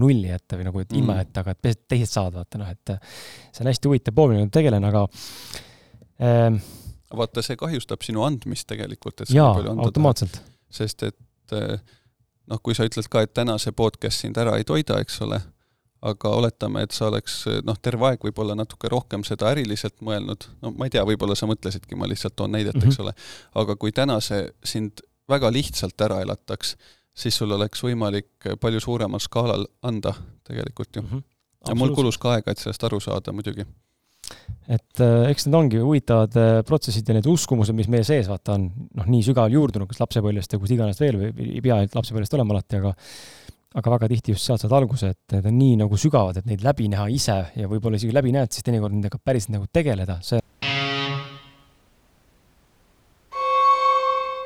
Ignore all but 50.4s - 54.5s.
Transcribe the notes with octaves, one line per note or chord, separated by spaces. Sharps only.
C#3
C5 C#6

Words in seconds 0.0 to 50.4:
nulli jätta või nagu et ilma jätta, aga et teised saavad, vaata noh, et see on hästi huvitav pool, millega ma tegelen, aga ähm, vaata, see kahjustab sinu andmist tegelikult, et jaa, automaatselt. sest et noh, kui sa ütled ka, et täna see podcast sind ära ei toida, eks ole, aga oletame, et sa oleks noh, terve aeg võib-olla natuke rohkem seda äriliselt mõelnud, no ma ei tea, võib-olla sa mõtlesidki, ma lihtsalt toon näidet mm, -hmm. eks ole, aga kui täna see sind väga lihtsalt ära elataks, siis sul oleks võimalik palju suuremal skaalal anda tegelikult ju mm. -hmm. ja mul kulus ka aega, et sellest aru saada muidugi et äh, eks need ongi huvitavad äh, protsessid ja need uskumused, mis meie sees vaata on noh, nii sügavalt juurdunud, kas lapsepõlvest ja kus iganes veel või ei pea ainult lapsepõlvest olema alati, aga aga väga tihti just sealt saad alguse, et need on nii nagu sügavad, et neid läbi näha ise ja võib-olla isegi läbi näed, siis teinekord nendega päriselt nagu tegeleda, see